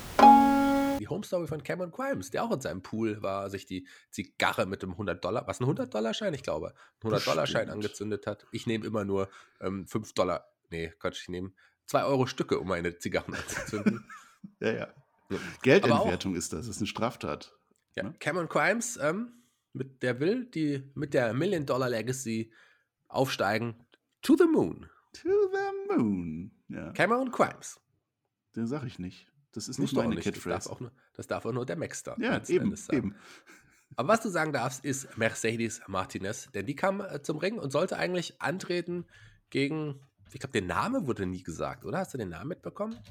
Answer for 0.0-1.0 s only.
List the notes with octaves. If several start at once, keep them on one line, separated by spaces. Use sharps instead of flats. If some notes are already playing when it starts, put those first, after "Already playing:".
A#3 C#4 G#5